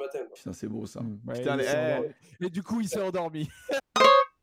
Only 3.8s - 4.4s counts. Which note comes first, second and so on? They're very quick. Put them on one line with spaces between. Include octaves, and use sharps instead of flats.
D#6 C5 C#5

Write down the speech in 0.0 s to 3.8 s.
matin. Putain, c'est beau ça. Mmh. Putain, et, du coup, il s'est endormi.